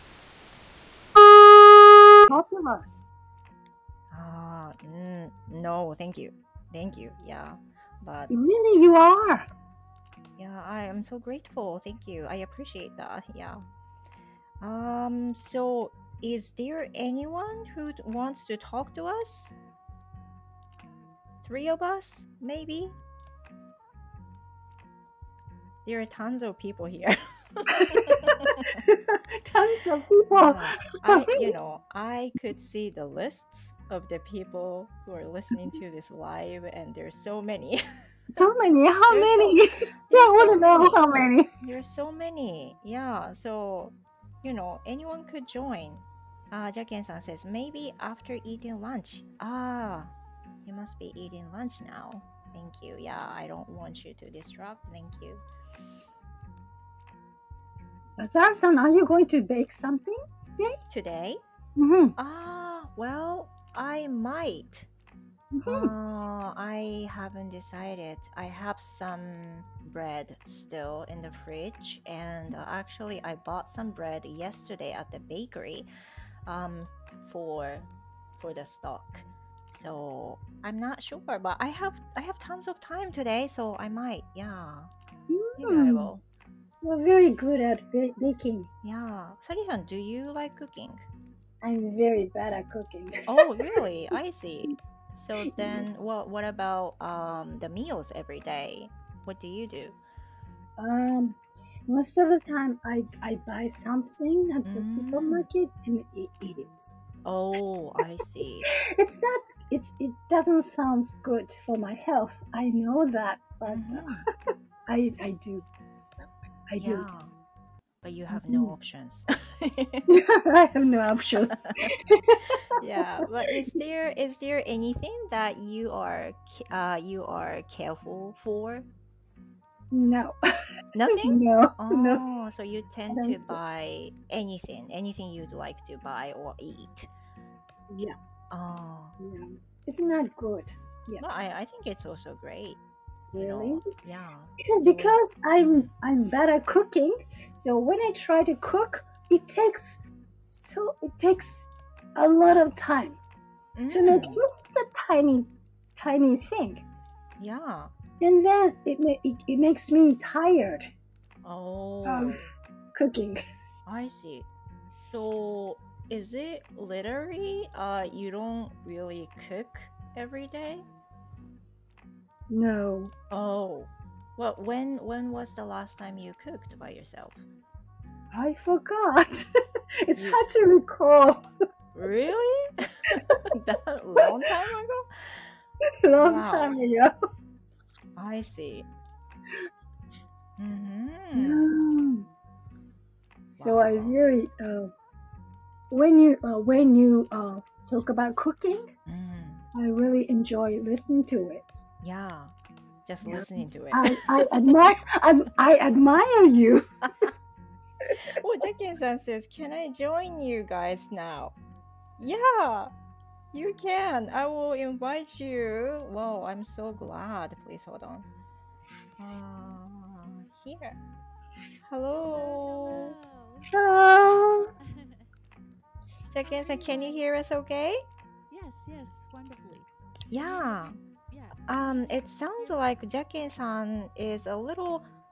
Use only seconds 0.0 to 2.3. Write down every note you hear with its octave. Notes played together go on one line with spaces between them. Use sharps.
G#4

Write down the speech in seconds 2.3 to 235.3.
popular. Ah, mm, no, thank you, thank you. Yeah, but Really, you are. Yeah, I am so grateful. Thank you. I appreciate that. Yeah. Um, so is there anyone who wants to talk to us? Three of us, maybe? There are tons of people here. Tons of people. Yeah, I, you know, I could see the lists of the people who are listening to this live, and there's so many. So many. How There's so- many? yeah, I want so to know many. how many. There's so many. Yeah. So you know, anyone could join. Uh, Jaken-san says, maybe after eating lunch. Ah, you must be eating lunch now. Thank you. Yeah, I don't want you to distract. Thank you. Bazaar-san, are you going to bake something today? Today? Mm-hmm. Ah, well, I might. Mm-hmm. Uh, I haven't decided. I have some bread still in the fridge, and uh, actually, I bought some bread yesterday at the bakery, um, for for the stock. So I'm not sure, but I have I have tons of time today, so I might. Yeah, maybe I Mm. will. You're very good at baking. Yeah, Sally-san, do you like cooking? I'm very bad at cooking. Oh, really? I see. So then, what what about um the meals every day? What do you do? Um, most of the time, I I buy something at the Mm. supermarket and eat, eat it. Oh, I see. It's not. It's it doesn't sound good for my health. I know that, but Mhm. I I do. I do. Yeah. But you have no Mhm. options. I have no option. yeah, but is there is there anything that you are uh you are careful for? No, Nothing. no, Oh, no. so you tend to buy anything, anything you'd like to buy or eat. Yeah, Oh, yeah. It's not good. Yeah. well, I, I think it's also great. You Really? know. Yeah. Because, because I'm I'm bad at cooking, so when I try to cook, it takes so it takes a lot of time to make Mm, just a tiny tiny thing, yeah. and then it ma- it, it makes me tired Oh, of cooking. I see. So is it literally uh you don't really cook every day? No, Oh. Well, when when was the last time you cooked by yourself? I forgot. it's hard to recall. Really? that long time ago? Long Wow. time ago. I see. Mm-hmm. Mm. So I really uh, when you uh, when you uh, talk about cooking, Mm. I really enjoy listening to it. Yeah. Just Yeah. listening to it. I, I admire I, I admire you. oh, Jaken-san says, "Can I join you guys now?" Yeah, you can. I will invite you. Wow, I'm so glad. Please hold on. Uh, here. Hello. Hello. Jaken-san, can you hear us? Okay. Yes, yes, wonderfully. Yeah. Um, it sounds like Jaken-san is a little